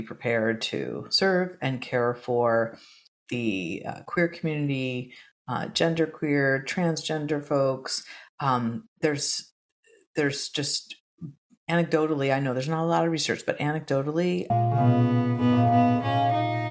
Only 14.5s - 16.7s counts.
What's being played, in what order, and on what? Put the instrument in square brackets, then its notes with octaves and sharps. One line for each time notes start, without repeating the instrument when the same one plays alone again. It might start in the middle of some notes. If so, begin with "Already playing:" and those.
Already playing: [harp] A#2 [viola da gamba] G#3
[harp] C#3
[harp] B2 [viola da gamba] B3
[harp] G#2 [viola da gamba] B3
[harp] A#2
G#2
[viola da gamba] B3
[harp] G#2
[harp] A#2 [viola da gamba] C#4
[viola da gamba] D#4